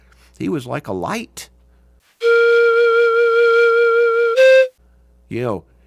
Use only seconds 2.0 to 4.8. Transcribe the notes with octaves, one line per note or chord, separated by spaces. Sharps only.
A#4
C5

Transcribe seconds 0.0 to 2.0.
He was like a light,